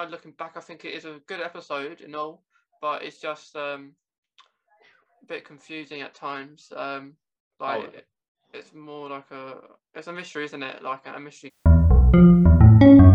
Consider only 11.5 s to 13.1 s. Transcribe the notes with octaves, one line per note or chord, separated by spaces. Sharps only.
E2
B1
F3
E2
A2
C#4
F#2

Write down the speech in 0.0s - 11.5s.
looking back, I think it is a good episode and all. But it's just um, a bit confusing at times. Um, like Oh. it- it's more like a it's a mystery, isn't it? Like a mystery